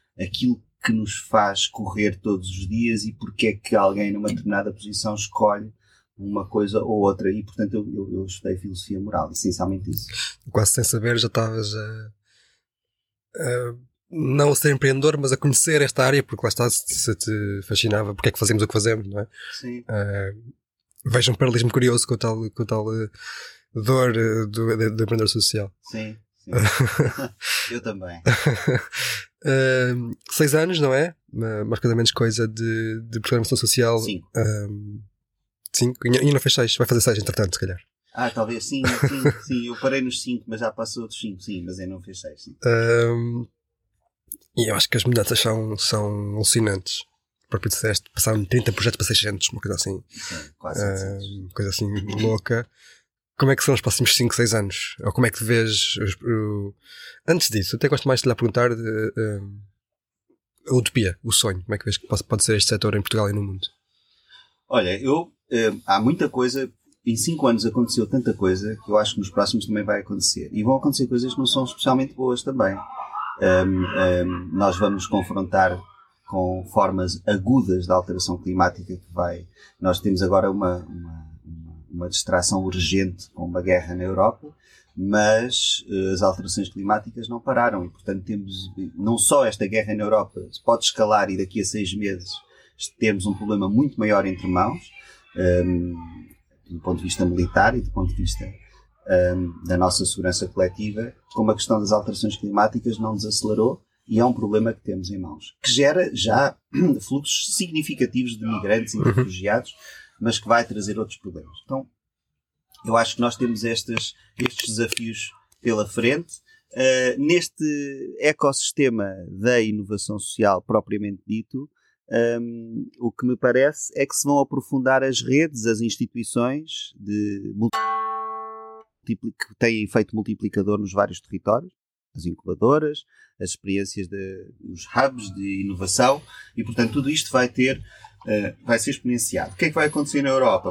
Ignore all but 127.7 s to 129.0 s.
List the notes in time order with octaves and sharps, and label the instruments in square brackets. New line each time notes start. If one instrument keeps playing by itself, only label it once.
[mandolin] A3 G5 F#6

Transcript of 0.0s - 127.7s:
aquilo que nos faz correr todos os dias e porque é que alguém numa determinada posição escolhe uma coisa ou outra. E, portanto, eu, eu, eu estudei filosofia moral, essencialmente isso. Quase sem saber, já estavas a, a não a ser empreendedor, mas a conhecer esta área, porque lá está, se te fascinava, porque é que fazemos o que fazemos, não é? Sim. Uh, vejo um paralelismo curioso com o tal, com o tal uh, dor uh, do, do, do empreendedor social. Sim, sim. Eu também. uh, seis anos, não é? Mais coisa menos coisa de, de programação social. Cinco. Um, cinco. E ainda não fez seis. Vai fazer seis, entretanto, se calhar. Ah, talvez sim, sim, sim. Eu parei nos cinco, mas já passou dos cinco, sim, mas ainda não fez seis. Sim. Um, e eu acho que as mudanças são, são alucinantes. O próprio disseste, passaram 30 projetos para 600, uma coisa assim. Sim, quase 700. Uma coisa assim louca. Como é que são os próximos 5, 6 anos? Ou como é que vês. Uh, antes disso, até gosto mais de lhe perguntar uh, a utopia, o sonho. Como é que vês que pode, pode ser este setor em Portugal e no mundo? Olha, eu. Há muita coisa. Em 5 anos aconteceu tanta coisa que eu acho que nos próximos também vai acontecer. E vão acontecer coisas que não são especialmente boas também. um, um, nós vamos confrontar com formas agudas da alteração climática que vai. Nós temos agora uma, uma, uma distração urgente com uma guerra na Europa, mas uh, as alterações climáticas não pararam e, portanto, temos não só esta guerra na Europa pode escalar e daqui a seis meses temos um problema muito maior entre mãos, um, do ponto de vista militar e do ponto de vista um, da nossa segurança coletiva, como a questão das alterações climáticas não desacelerou e é um problema que temos em mãos, que gera já fluxos significativos de migrantes e de uhum. refugiados, mas que vai trazer outros problemas. Então, eu acho que nós temos estes, estes desafios pela frente. Uh, neste ecossistema da inovação social propriamente dito, um, o que me parece é que se vão aprofundar as redes, as instituições de